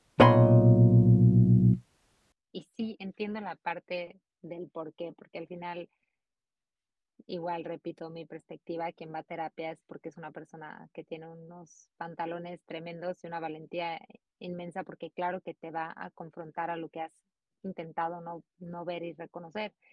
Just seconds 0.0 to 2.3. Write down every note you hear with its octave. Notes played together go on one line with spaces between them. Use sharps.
B1 A#2 C#5 D#5 B5 C6